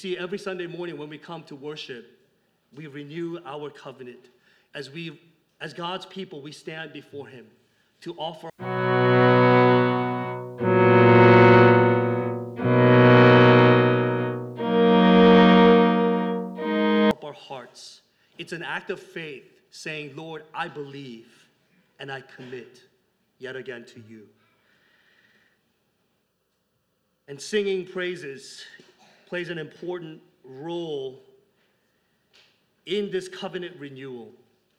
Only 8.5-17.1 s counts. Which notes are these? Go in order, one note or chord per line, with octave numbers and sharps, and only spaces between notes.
B2 F#3 B3 F#4
A#2 F#3 B3
B2 F#3 A#3 D#4
F#3 A#3 D#4 A#4
G#3 D#4 A#4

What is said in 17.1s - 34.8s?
up our hearts. It's an act of faith saying, Lord, I believe and I commit yet again to you. And singing praises plays an important role in this covenant renewal,